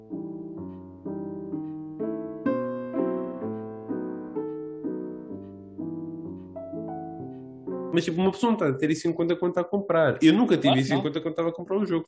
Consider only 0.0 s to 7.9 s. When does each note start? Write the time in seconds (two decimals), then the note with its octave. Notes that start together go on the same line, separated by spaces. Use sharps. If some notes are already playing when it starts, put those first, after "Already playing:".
Already playing: A2
0.10 E3 G3 D#4
0.57 F#2
1.05 E3 G3 D#4
1.52 D#3
1.99 A3 E4
2.46 B2 C5
2.93 F#3 C4 E4
3.41 A2
3.88 F#3 B3 D#4
4.35 D#3 A4
4.83 F#3 B3 D#4
5.30 G2
5.78 E3 B3 D#4
6.25 F#2
6.56 E5
6.73 E3 A3
6.88 F#5
7.19 C3
7.67 F#3 C4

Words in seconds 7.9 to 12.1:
Mas tipo, uma pessoa não está a ter isso em conta quando está a comprar. Eu nunca tive Claro, isso em não. conta quando estava a comprar um jogo.